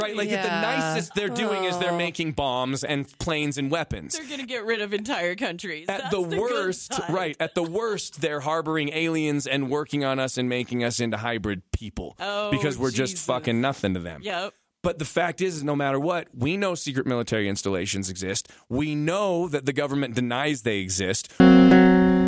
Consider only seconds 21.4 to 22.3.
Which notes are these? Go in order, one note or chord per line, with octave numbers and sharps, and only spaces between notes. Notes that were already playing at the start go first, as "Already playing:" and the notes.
Already playing: F#3 A#3 C4
F#3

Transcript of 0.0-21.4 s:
right like at the nicest they're doing is they're Oh. making bombs and planes and weapons they're gonna get rid of entire countries. at That's the, good worst, side. right? At the worst, they're harboring aliens and working on us and making us into hybrid people Oh, because we're just fucking nothing to them. Yep. But the fact is, no matter what, we know secret military installations exist. We know that the government denies they exist.